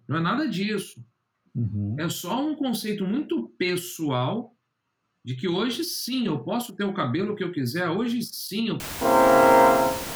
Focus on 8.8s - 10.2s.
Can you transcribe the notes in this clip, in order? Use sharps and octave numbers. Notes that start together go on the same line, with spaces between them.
C#3 A#3 C4 E4 A#4 C5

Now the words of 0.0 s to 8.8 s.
Não é nada disso. Uhum. É só um conceito muito pessoal de que hoje sim eu posso ter o cabelo que eu quiser, hoje sim eu